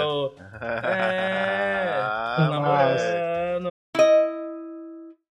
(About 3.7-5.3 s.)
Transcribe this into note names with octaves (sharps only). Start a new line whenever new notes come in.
E4 D#5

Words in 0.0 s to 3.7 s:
Ao... É, ah, namorando.